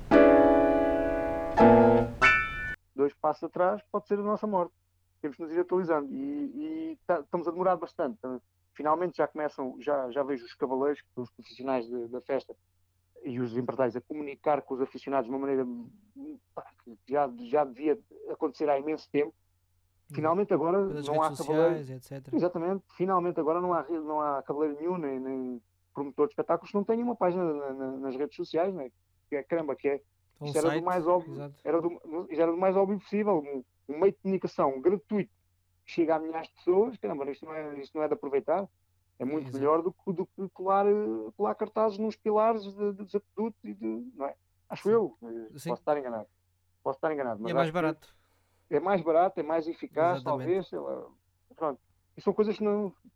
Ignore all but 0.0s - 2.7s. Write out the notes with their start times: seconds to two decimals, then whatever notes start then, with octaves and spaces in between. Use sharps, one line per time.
0.11 C#4 D4 E4 G#4 B4 D5
1.57 A#2 A#3 B3 E5 G#5 A5
2.22 E6 F#6 A6 C#7 D7 E7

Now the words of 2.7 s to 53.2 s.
dois passos atrás pode ser a nossa morte temos que nos ir atualizando e, e tá, estamos a demorar bastante. Finalmente já começam, já, já vejo os cavaleiros, os profissionais de, da festa e os empresários a comunicar com os aficionados de uma maneira que já, já devia acontecer há imenso tempo. Finalmente agora não há cavaleiro. Etc. Exatamente, finalmente agora não há, não há cavaleiro nenhum, nem, nem promotor de espetáculos que não tenha uma página na, na, nas redes sociais, né? Que é caramba, que é. Um era do mais óbvio, era do, era do mais óbvio possível um meio de comunicação gratuito chega a milhares de pessoas, caramba, isto não é, isto não é de aproveitar. É muito Exato. melhor do que, do que colar, colar cartazes nos pilares de, de e de. Não é? Acho Sim. eu. eh, Sim. Posso estar enganado. Posso estar enganado. E Mas é mais que barato. É mais barato, é mais eficaz, Exatamente. talvez. sei lá. Pronto. E são coisas que não.